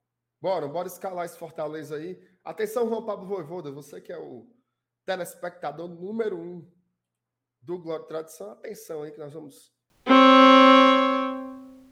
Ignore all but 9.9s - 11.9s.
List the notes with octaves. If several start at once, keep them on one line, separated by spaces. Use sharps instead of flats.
C4 C#5